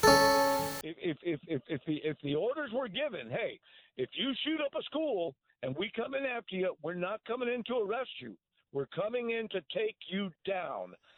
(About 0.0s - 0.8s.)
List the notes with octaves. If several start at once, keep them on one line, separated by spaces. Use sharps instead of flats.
C#4 A4